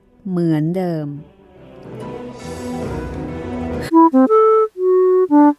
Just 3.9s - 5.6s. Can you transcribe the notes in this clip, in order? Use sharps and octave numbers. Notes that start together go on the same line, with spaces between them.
E4
C4
A4
F#4
D4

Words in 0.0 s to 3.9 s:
เหมือนเดิม